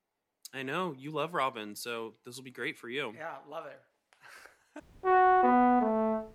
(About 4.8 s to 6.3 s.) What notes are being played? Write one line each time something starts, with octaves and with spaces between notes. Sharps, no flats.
F#4
B3
A3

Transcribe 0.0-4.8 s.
I know you love Robyn, so this will be great for you. Yeah, love it.